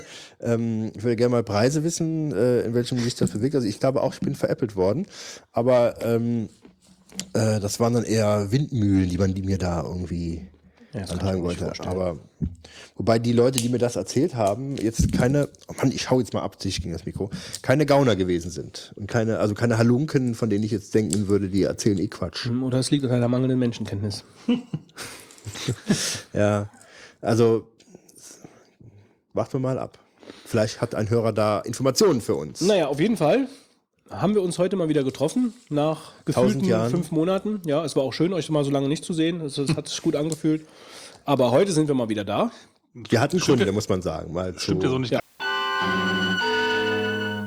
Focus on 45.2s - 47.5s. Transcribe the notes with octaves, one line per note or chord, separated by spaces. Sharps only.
G4 C5 A5 F#6
G2 F#3
G#2 B3 A4 A#5